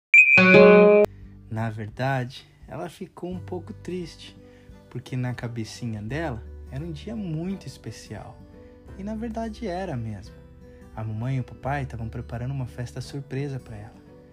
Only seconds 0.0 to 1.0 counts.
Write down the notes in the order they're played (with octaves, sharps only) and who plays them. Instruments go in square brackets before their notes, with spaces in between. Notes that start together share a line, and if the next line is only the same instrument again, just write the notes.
[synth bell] D7 D#7
[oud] F#3
[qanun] G#3